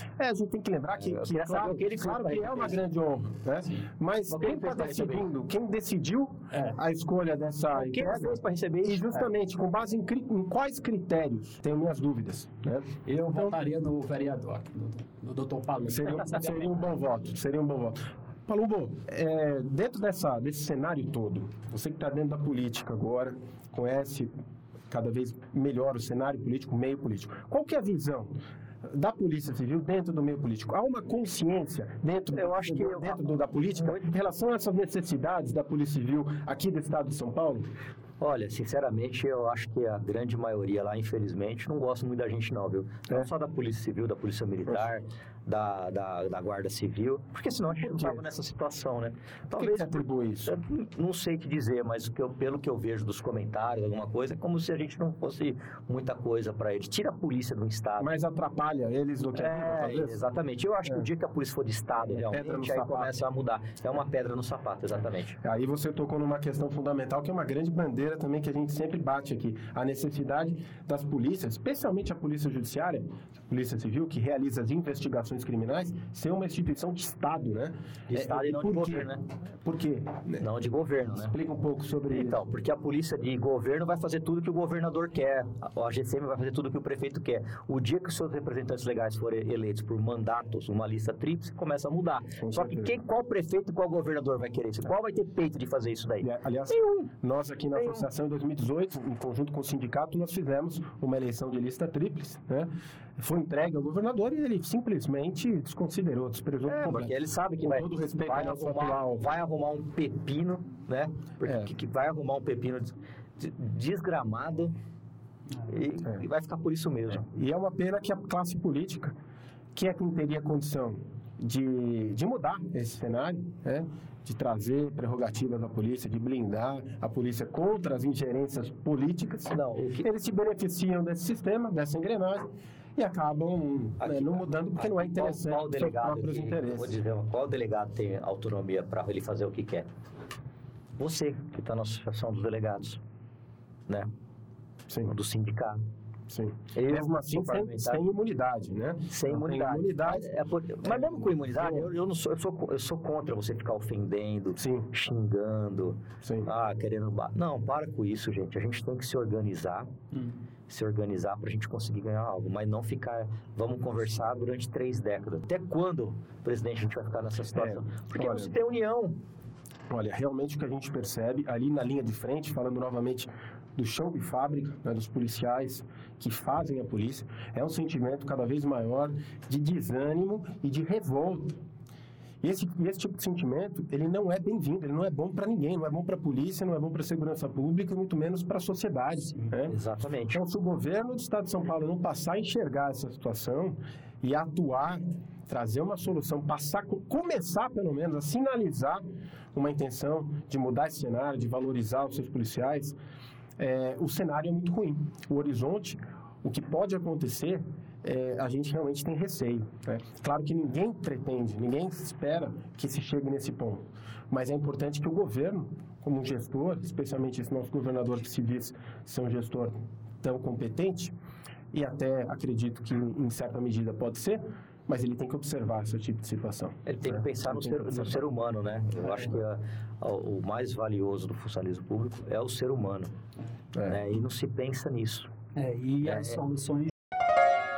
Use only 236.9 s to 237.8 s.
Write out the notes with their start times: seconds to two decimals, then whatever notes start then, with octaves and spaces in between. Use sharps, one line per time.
237.12 F#5
237.20 F5
237.29 D#5
237.37 C#5 F5